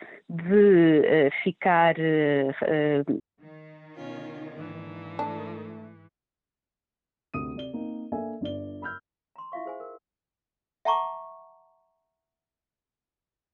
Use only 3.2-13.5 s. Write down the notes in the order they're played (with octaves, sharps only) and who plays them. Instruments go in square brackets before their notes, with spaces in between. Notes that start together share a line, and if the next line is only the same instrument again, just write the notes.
[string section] D#3
[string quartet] B2 C#4 F4
[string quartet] G#2 E3 [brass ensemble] A#3 D4 D#4
[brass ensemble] A3 [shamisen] D4
[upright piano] D2 C3 D#6 D#7
C3 D5 G7
A#3 C4 D#4
A#3 D4 A4 E5 G#5
G1 G2 D5 G7
B5 E6 F6 G6
[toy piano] A#5 C6
E4 F4 E5 F5 C#6
G#4 C5 G#5
A#4
E5 F#5 A5 A#5 C#6 D6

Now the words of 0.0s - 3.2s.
de eh, ficar eh,